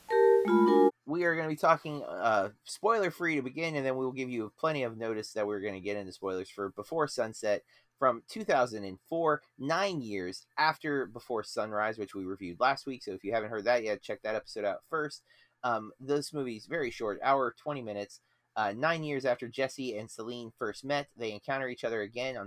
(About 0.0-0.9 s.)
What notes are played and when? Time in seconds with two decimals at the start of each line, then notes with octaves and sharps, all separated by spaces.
0.09 G4 A#4 A5
0.45 G#3 A3 F4 B5
0.66 D4 F#4 A#4 G#5